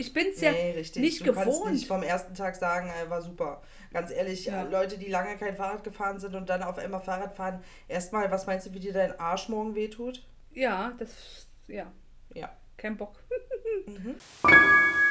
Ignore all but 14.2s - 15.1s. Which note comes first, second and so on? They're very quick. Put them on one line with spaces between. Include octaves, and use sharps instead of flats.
D6 C#7 G#6